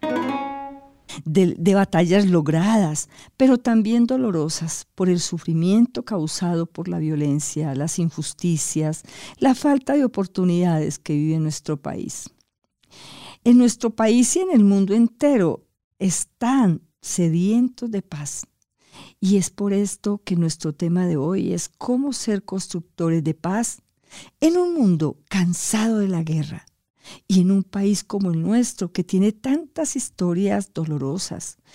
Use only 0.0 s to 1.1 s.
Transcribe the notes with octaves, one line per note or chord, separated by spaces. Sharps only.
D#4
B3
E4
C4
C#4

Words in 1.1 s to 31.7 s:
de, de, batallas logradas, pero también dolorosas por el sufrimiento causado por la violencia, las injusticias, la falta de oportunidades que vive nuestro país. En nuestro país y en el mundo entero están sedientos de paz. Y es por esto que nuestro tema de hoy es cómo ser constructores de paz en un mundo cansado de la guerra y en un país como el nuestro que tiene tantas historias dolorosas,